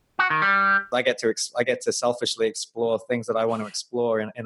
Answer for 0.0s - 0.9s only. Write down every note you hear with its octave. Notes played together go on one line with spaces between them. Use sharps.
F#4
D#3
G3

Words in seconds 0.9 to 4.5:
I get to I get to selfishly explore things that I want to explore in, in